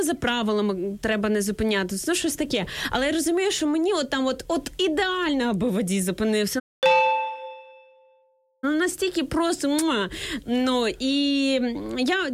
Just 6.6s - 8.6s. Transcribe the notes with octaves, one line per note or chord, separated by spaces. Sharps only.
C5 A5